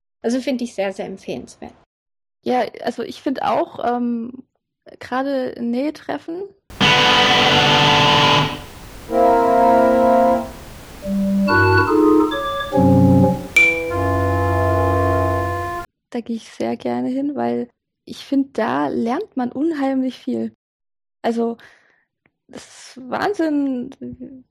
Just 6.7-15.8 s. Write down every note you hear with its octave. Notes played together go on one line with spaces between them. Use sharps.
D3 B3
A#3 C4 E4 A#4
G3
G2 E4 F#4 A#4 A5 F#6
D#4 F4 G#4 A4
C#5 D6
G2 C3 F3 F#3 C4 C#4
E3 D7
F#2 F4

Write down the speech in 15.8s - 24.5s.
da gehe ich sehr gerne hin, weil ich finde, da lernt man unheimlich viel. Also das ist Wahnsinn.